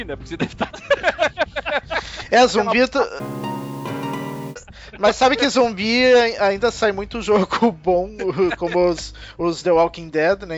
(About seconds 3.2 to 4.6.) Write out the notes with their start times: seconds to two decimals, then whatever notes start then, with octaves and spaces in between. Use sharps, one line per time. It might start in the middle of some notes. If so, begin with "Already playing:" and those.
Already playing: C#2 B2 G#3
3.44 A#5
3.85 D#2 C#3 G3 B5
4.03 A#5
4.13 B5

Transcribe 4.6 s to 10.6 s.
Mas sabe que zumbi ainda sai muito jogo bom, como os, os The Walking Dead, né?